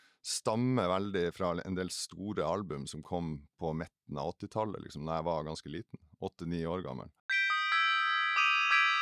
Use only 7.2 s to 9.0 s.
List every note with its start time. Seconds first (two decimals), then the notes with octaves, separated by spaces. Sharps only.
7.30 G6 B6 D7 G7
7.50 D#6
7.72 E6 G#6 B6
8.36 D6 D#6 G6 D#7 F7
8.71 D6 E6 G6 G#6 B6 D7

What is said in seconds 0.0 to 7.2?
stammer veldig fra en del store album som kom på midten av 80-tallet, liksom, da jeg var ganske liten. Åtte-ni år gammel.